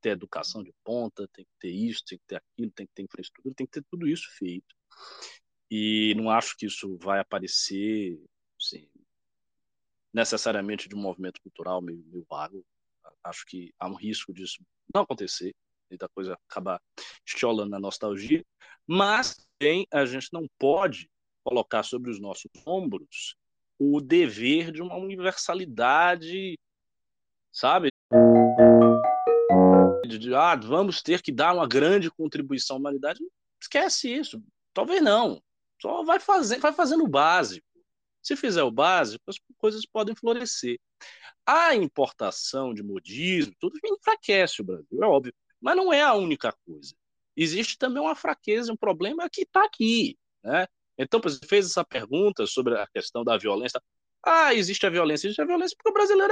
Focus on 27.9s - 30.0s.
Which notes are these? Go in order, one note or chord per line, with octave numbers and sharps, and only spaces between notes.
A#2 D#5
F#5
A#2 D#5
D6
F#5
A#4
F#2 F5
B4